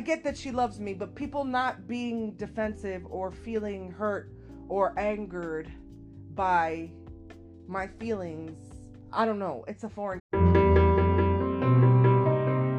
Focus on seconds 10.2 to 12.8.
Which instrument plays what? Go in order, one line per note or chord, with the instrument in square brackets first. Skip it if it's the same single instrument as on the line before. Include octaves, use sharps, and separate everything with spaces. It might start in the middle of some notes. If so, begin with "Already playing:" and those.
[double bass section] F2 [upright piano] G3
[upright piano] G3
[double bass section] E2
[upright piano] G3
[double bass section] F2 [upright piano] G3
[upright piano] G3
C4
[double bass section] B2 [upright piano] C4
[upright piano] G3
G3
[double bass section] C3 [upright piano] D#4
[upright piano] C4